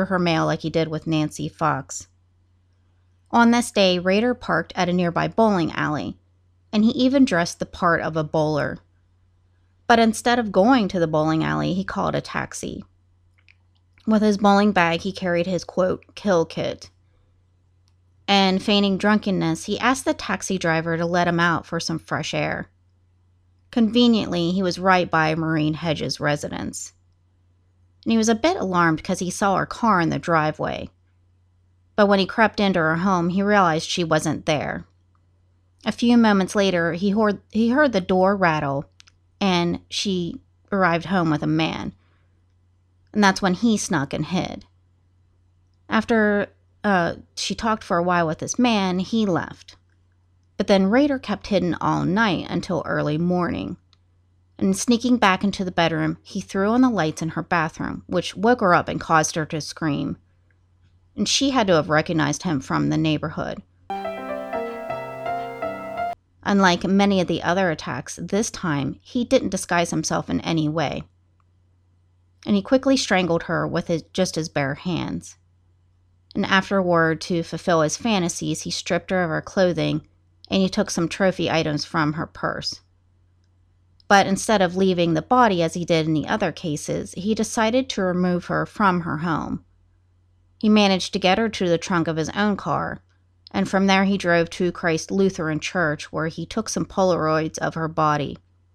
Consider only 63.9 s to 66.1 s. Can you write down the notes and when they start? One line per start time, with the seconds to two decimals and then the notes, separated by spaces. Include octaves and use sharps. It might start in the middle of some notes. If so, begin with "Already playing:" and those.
Already playing: G3 G5
64.05 E5
64.17 C4
64.29 D5
64.53 A#3 E5
64.89 C3 E5
65.26 C4 F5
65.61 G2 E5
65.97 F5